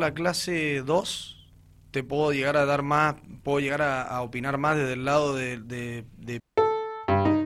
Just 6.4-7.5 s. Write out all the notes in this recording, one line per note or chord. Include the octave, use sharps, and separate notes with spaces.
A4
G2
D#4